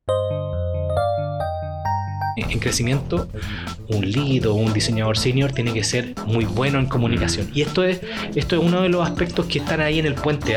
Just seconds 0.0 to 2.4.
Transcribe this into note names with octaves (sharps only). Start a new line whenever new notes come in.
G2 C5 D#5
D3
F2
D3
D#5
G2 D5 F5
D3
F2 D#5 G5
D3
G2 G5 A#5
D3
G5